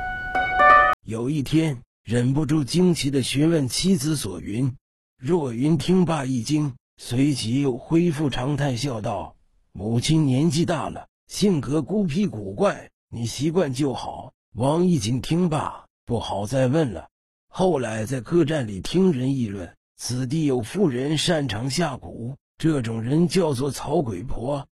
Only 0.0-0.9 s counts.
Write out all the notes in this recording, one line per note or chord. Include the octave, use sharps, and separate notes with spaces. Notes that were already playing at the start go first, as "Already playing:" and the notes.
Already playing: F#5
F#5
D5
D#5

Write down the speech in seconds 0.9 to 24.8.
有一天，忍不住惊奇地询问妻子索云。若云听罢一惊，随即又恢复常态，笑道：“母亲年纪大了，性格孤僻古怪，你习惯就好。”王义锦听罢，不好再问了。后来在客栈里听人议论，此地有妇人擅长下蛊，这种人叫做草鬼婆。